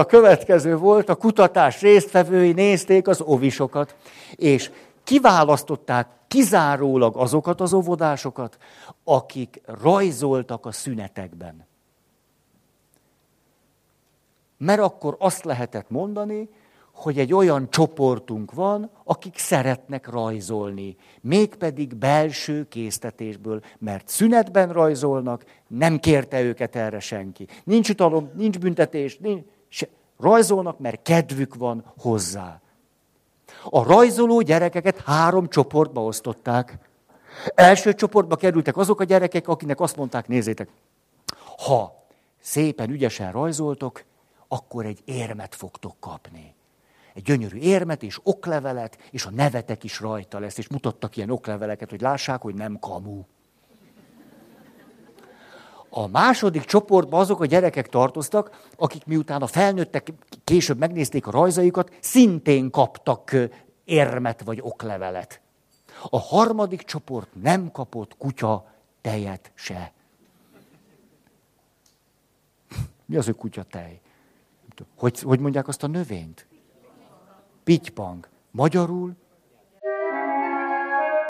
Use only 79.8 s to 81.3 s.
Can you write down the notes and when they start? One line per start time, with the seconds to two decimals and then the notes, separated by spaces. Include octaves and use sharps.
79.82 G4 D#5
79.96 E4 E5
80.10 C#4 F5
80.24 C#4
80.38 F4 A5
80.48 G#5
80.53 C#5 G5
80.64 F4 G#5
80.82 C#5
80.96 D#4
81.09 D#4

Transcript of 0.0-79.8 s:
a következő volt, a kutatás résztvevői nézték az ovisokat, és kiválasztották kizárólag azokat az óvodásokat, akik rajzoltak a szünetekben. Mert akkor azt lehetett mondani, hogy egy olyan csoportunk van, akik szeretnek rajzolni, mégpedig belső késztetésből, mert szünetben rajzolnak, nem kérte őket erre senki. Nincs utalom, nincs büntetés, nincs, se, rajzolnak, mert kedvük van hozzá. A rajzoló gyerekeket három csoportba osztották. Első csoportba kerültek azok a gyerekek, akinek azt mondták, nézzétek, ha szépen, ügyesen rajzoltok, akkor egy érmet fogtok kapni. Egy gyönyörű érmet és oklevelet, és a nevetek is rajta lesz, és mutattak ilyen okleveleket, hogy lássák, hogy nem kamu. A második csoportban azok a gyerekek tartoztak, akik miután a felnőttek később megnézték a rajzaikat, szintén kaptak érmet vagy oklevelet. A harmadik csoport nem kapott kutya tejet se. Mi az, hogy kutya tej? Hogy, hogy mondják azt a növényt? Pitypang. Magyarul?